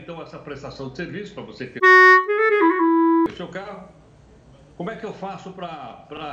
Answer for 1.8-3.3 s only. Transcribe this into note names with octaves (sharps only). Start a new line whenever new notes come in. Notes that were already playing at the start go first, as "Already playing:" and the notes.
F#4
G#4
A4
G#4
E4
F#4
E4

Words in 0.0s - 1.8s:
então, essa prestação de serviço, para você ter